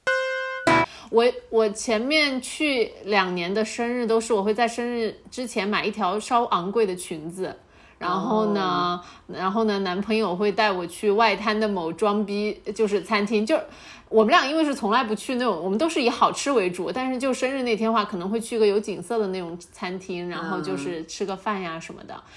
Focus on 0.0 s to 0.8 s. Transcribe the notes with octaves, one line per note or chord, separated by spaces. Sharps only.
C5 F#6
D2 B2 E4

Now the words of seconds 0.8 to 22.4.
我我前面去两年的生日都是我会在生日之前买一条稍昂贵的裙子。然后呢，然后呢，男朋友会带我去外滩的某装逼就是餐厅，就我们俩因为是从来不去那种，我们都是以好吃为主，但是就生日那天话，可能会去个有景色的那种餐厅，然后就是吃个饭呀什么的。